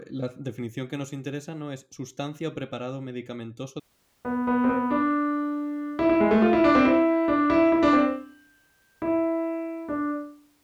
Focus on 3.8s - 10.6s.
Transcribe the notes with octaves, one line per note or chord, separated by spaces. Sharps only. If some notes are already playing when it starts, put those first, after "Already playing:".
B3
B3
C4
B3
D4
E4
E4
G#3
A3
F4
E4
D4
C4
E4
D4
E4
E4
D4
C4
E4
D4